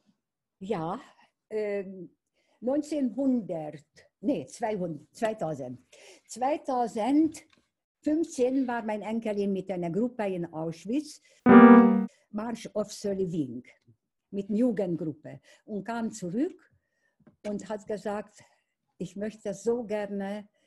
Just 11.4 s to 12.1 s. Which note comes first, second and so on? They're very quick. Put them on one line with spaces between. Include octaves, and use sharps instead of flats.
B3 G3 A#3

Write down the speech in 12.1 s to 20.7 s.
Marsch of the Living, mit einer Jugendgruppe und kam zurück und hat gesagt, ich möchte so gerne